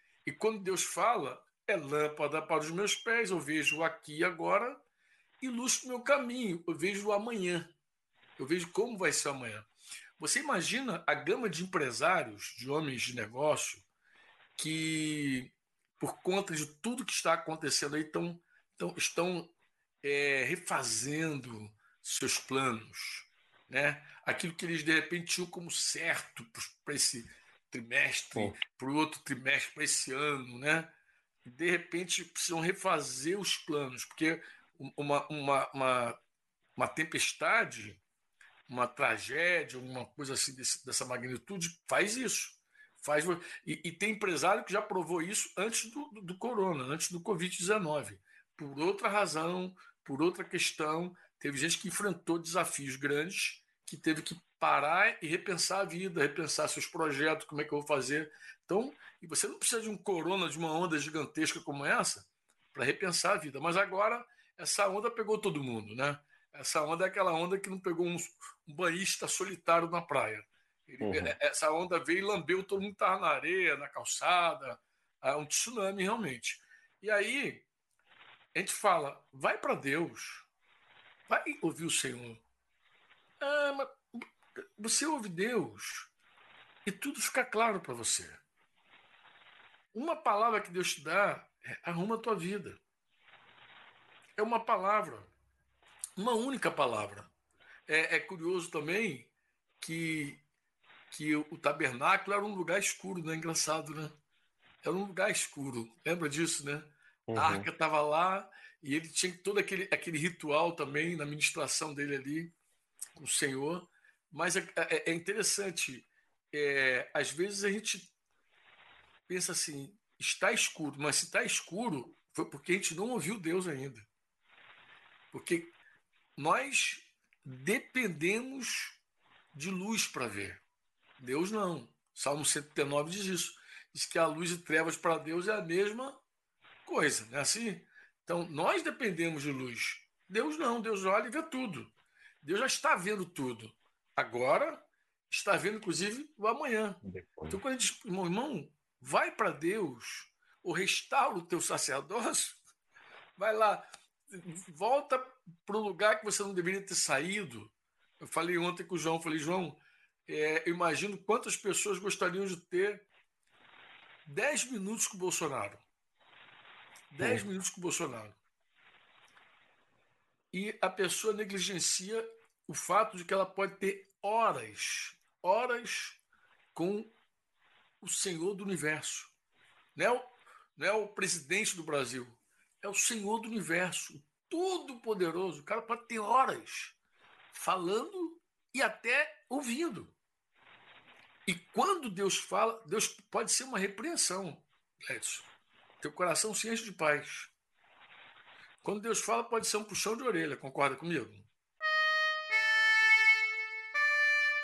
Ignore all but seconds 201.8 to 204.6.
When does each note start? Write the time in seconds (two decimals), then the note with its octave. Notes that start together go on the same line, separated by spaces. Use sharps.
201.82 D#5
202.52 A4
203.95 D5